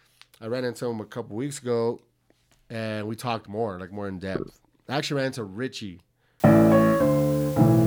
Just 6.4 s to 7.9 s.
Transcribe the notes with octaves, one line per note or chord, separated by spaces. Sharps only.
A1 A2 E3 D5
C#5
D2 D3 C5
B1 A2 E3